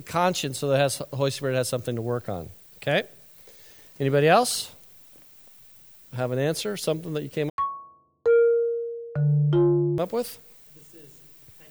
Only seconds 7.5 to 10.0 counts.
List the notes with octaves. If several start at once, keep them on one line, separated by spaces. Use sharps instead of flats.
C#6
A#4
D3
F4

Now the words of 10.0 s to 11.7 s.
up with? This is kind